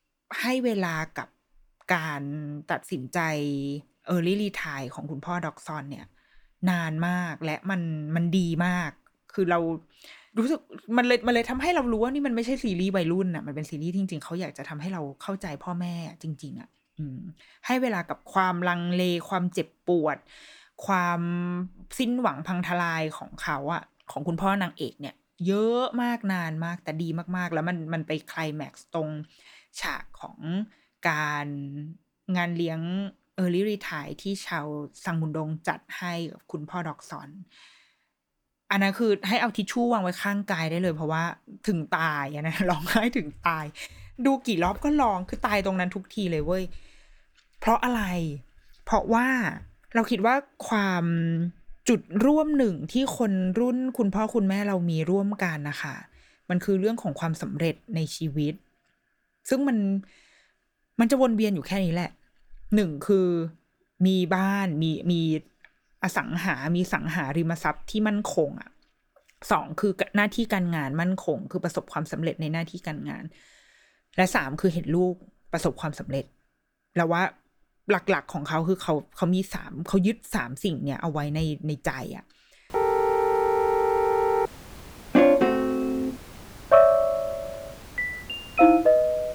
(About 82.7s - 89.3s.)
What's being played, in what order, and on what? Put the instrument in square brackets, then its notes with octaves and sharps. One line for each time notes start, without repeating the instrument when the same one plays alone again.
[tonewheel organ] G4 A4 A#4
[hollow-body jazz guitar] C4 D4 F4 C#5
A3 C4 F#4
[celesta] C#5 D5 E5 C#6 D6 E6
B6
F7
D#4 E4 C5 F5 E6 D#7
B4 D#5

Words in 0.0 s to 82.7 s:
ให้เวลากับการตัดสินใจ Early Retire ของคุณพ่อด็อกซอนเนี่ย นานมากและมันมันดีมากคือเรารู้สึกมันเลยมันเลยทำให้เรารู้ว่านี่มันไม่ใช่ซีรีส์วัยรุ่นอะมันเป็นซีรีส์จริง ๆ เขาอยากจะทำให้เราเข้าใจพ่อแม่จริง ๆอะให้เวลากับความลังเลความเจ็บปวดความสิ้นหวังพังทลายของเขาอะของคุณพ่อนางเอกเนี่ยเยอะมากนานมากแต่ดีมากๆ แล้วมันมันไปคลแม็กซ์ตรงฉากของการงานเลี้ยงเออร์ลี่รีทายที่ชาวซังมุนดงจัดให้กับคุณพ่อดอกซอนอันนั้นคือให้เอาทิชชู่วางไว้ข้างกายได้เลย เพราะว่าถึงตายนะร้องไห้ถึงตายดูกี่รอบก็ร้องคือตายตรงนั้นทุกทีเลยเว้ยเพราะอะไรเพราะว่าเราคิดว่าความจุดร่วมหนึ่งที่คนรุ่นคุณพ่อคุณแม่เรามีร่วมกันนะคะมันคือเรื่องของความสำเร็จในชีวิตซึ่งมันมันจะวนเวียนอยู่แค่นี้แหละหนึ่งคือมีบ้านมีมีอสังหา มีสังหาริมทรัพย์ที่มั่นคงอะสองคือหน้าที่การงานมั่นคง คือประสบความสำเร็จในหน้าที่การงานและสามคือเห็นลูกประสบความสำเร็จแล้วว่าหลักๆของเขาคือเขาเขามีสามเขายึดสามสิ่งเนี่ยเอาไว้ในในใจอะ่ะ